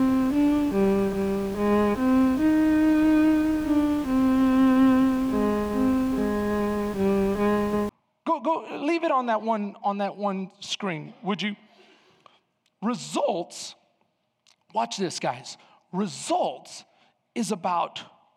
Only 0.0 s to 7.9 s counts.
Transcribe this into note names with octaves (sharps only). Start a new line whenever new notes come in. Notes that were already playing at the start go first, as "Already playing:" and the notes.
Already playing: C4
D4
G3
G3
G#3
C4
D#4
D4
C4
G#3
C4
G#3
G3
G#3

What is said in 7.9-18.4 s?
go, go, leave it on that one, on that one screen, would you? Results, watch this, guys. Results is about